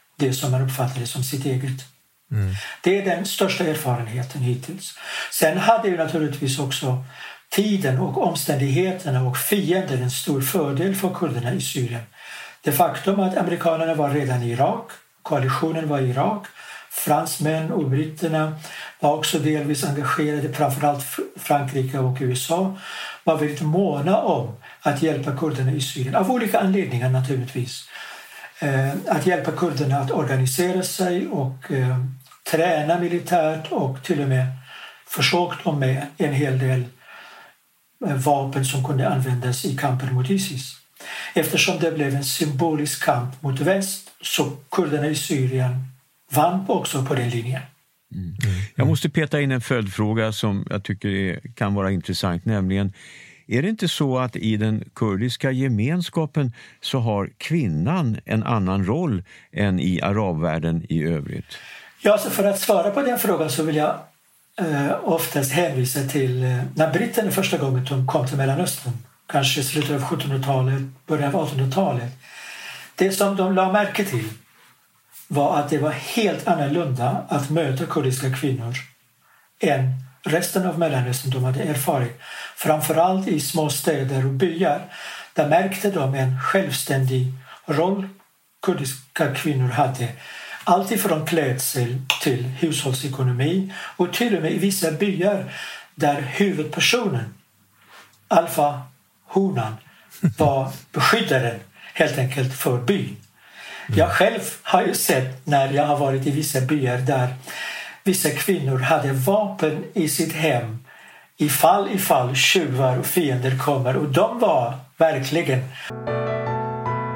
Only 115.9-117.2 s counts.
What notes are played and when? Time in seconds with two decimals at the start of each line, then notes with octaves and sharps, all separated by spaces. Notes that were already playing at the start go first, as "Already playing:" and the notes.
Already playing: B2 A3
116.07 B2 A3 D5
116.27 E5
116.46 B2 A3 A5
116.86 B2 A3 B5